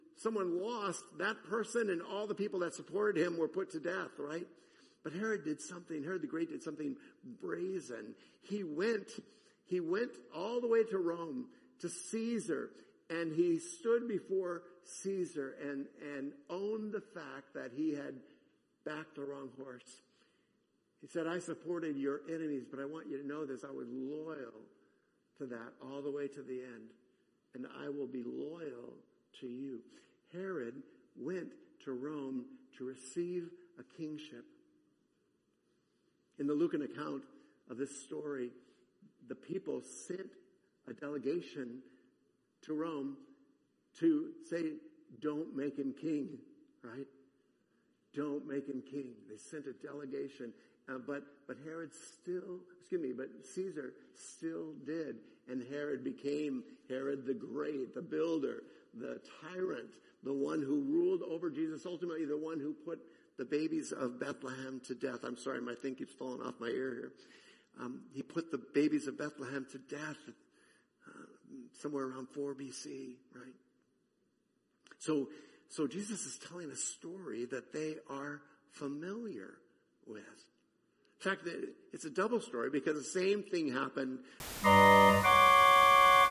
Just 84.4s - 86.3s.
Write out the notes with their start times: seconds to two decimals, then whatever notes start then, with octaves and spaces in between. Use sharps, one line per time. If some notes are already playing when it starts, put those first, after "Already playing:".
84.64 G2 B4 D5 D#5 A#5 C6
85.24 C#5 F#5 C6 D6